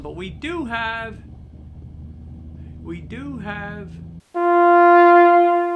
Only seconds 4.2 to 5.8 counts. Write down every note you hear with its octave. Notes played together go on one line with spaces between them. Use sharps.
F4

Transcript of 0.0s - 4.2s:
but we do have we do have